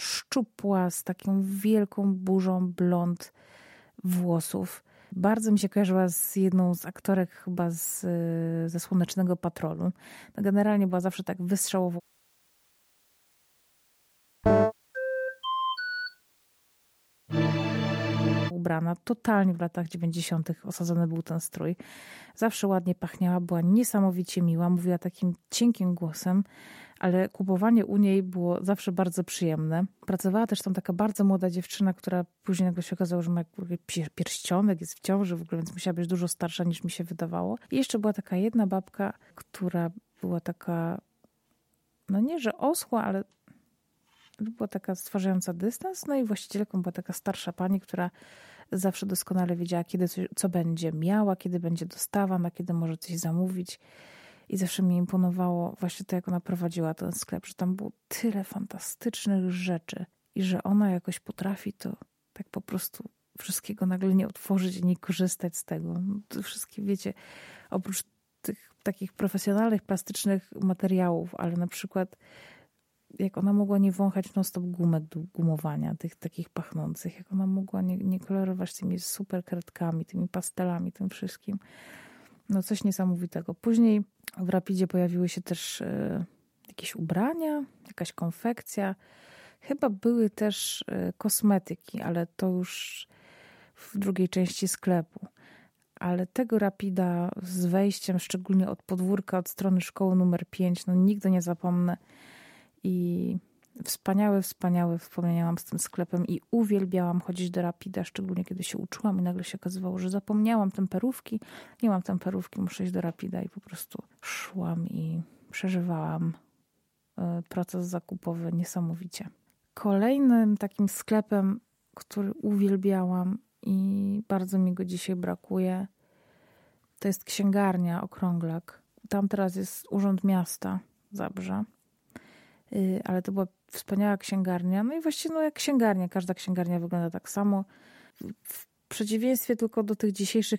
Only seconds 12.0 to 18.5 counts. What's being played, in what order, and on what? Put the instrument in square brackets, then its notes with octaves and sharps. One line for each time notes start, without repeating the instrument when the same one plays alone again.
[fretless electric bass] G#2 G3 [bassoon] A3
[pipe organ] C5
C6
F#6
[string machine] A2 D#3 E4 D5 A5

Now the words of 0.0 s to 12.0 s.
szczupła, z taką wielką burzą blond włosów. Bardzo mi się kojarzyła z jedną z aktorek chyba z, y, ze Słonecznego Patrolu. No generalnie była zawsze tak wystrzałowo